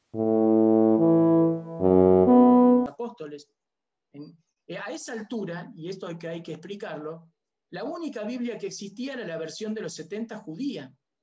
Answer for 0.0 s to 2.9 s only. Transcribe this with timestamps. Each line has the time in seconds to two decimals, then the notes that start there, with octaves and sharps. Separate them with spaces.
0.15 A2
0.98 E3
1.81 F#2
2.27 B3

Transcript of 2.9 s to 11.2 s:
Apóstoles. Eh, a esa altura, y esto que, hay que explicarlo, la única Biblia que existía era la versión de los 70 judía,